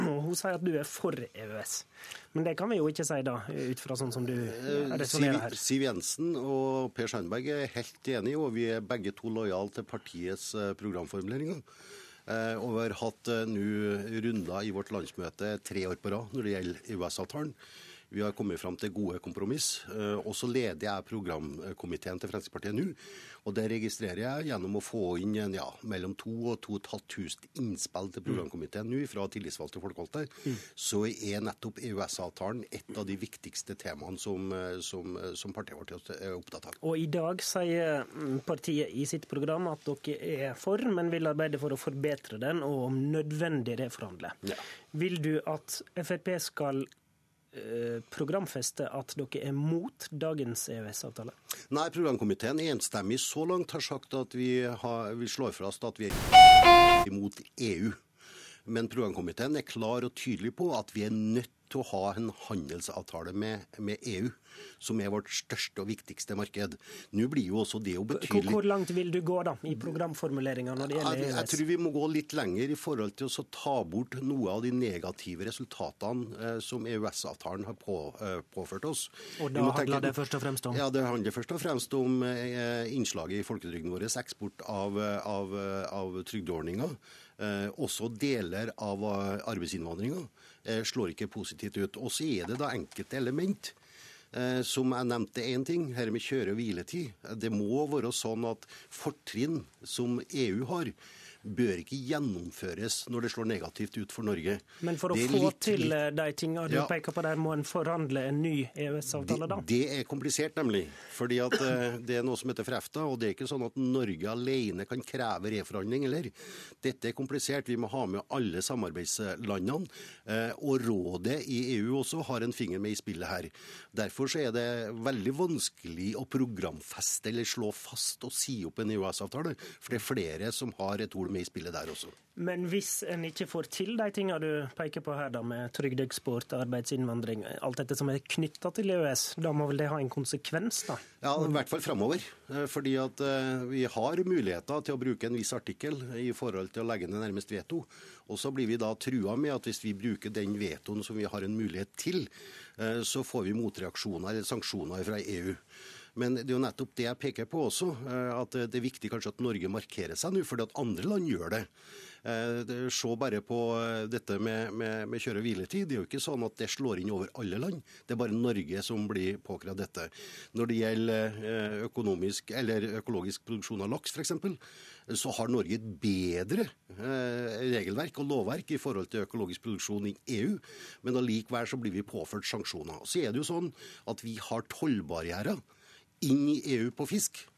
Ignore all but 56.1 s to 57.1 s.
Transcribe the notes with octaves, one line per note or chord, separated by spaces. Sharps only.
F#5
F4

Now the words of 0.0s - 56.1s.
Hun sier at du er for EØS. Men det kan vi jo ikke si, da, ut fra sånn som du resonnerer her. Siv, Siv Jensen og Per Sandberg er helt enige, og vi er begge to lojale til partiets programformuleringer. Eh, og vi har hatt eh, nå runder i vårt landsmøte tre år på rad når det gjelder EØS-avtalen. Vi har kommet fram til gode kompromiss. Eh, og så leder jeg programkomiteen til Fremskrittspartiet nå. Og det registrerer jeg gjennom å få inn ja, mellom 2000 og 2500 innspill til programkomiteen nå fra tillitsvalgte folkevalgte. Mm. Så er nettopp EØS-avtalen et av de viktigste temaene som, som, som partiet vårt er opptatt av. Og i dag sier partiet i sitt program at dere er for, men vil arbeide for å forbedre den, og om nødvendig reforhandle. Ja. Vil du at Frp skal Eh, programfeste at dere er mot dagens EØS-avtale? Nei, programkomiteen enstemmig så langt har sagt at vi, har, vi slår fast at vi